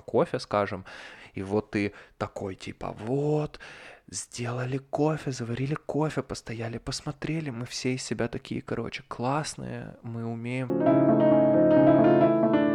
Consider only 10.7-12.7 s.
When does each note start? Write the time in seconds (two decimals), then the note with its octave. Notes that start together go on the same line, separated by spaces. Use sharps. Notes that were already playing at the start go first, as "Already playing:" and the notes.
Already playing: C#3 F3 A3 C#4 F#4
10.80 D#4
10.86 C#3 E4
11.09 A3
11.20 D#4
11.31 C#4
11.54 F3 D#4
11.71 D#4
11.76 C#3
11.87 E4
11.99 A3
12.04 F4
12.21 E3 E4
12.43 A3
12.53 D4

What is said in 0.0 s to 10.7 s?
кофе, скажем, и вот ты такой типа, вот, сделали кофе, заварили кофе, постояли, посмотрели, мы все из себя такие, короче, классные, мы умеем